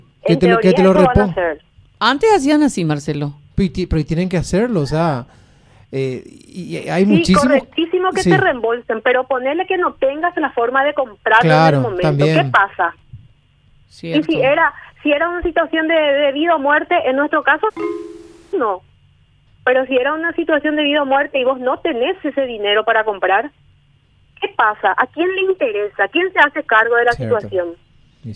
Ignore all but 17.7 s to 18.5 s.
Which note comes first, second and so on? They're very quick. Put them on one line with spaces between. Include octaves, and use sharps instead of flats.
E4 G#4 F4